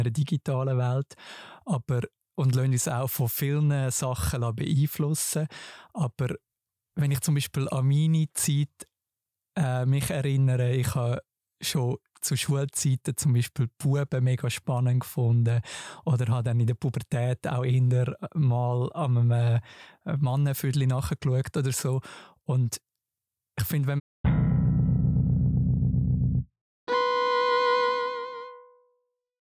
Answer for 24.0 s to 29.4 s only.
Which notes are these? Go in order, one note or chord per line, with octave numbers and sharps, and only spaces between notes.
F1 B1 A2 D#3
B4 C6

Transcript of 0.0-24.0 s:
einer digitalen Welt. Aber und lassen uns auch von vielen Sachen beeinflussen. Aber wenn ich zum Beispiel an meine Zeit äh, mich erinnere, ich habe schon zu Schulzeiten zum Beispiel Buben mega spannend gefunden oder habe dann in der Pubertät auch eher mal an einem äh, Mannenviertel nachgeschaut oder so. Und ich finde, wenn